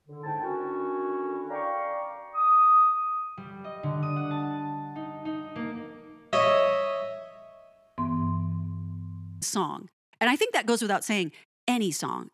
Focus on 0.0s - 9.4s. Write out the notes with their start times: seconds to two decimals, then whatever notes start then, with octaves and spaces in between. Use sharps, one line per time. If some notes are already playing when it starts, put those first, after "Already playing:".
0.07 D3
0.23 G#2 E4 G5 A5
0.40 D3 D#3 C#4 E4 F#4
1.49 D5 F5 G5 A#5 C#6
2.34 D#6
3.37 G3
3.64 D#5
3.83 D3
4.03 D#6
4.16 F#5
4.31 A5
4.96 D#4
5.25 D#4
5.56 A#3
6.33 C#5 D#5 E5
7.98 G2 E3 B3 C6